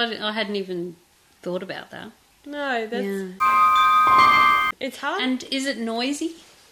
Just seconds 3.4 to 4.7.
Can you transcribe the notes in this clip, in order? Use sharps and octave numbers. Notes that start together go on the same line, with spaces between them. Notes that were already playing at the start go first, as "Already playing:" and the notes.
Already playing: C6 D#6 G6 D7
D#6 G6 D7
C6
D6 G6 C7 G7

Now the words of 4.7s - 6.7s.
it's hard. And is it noisy?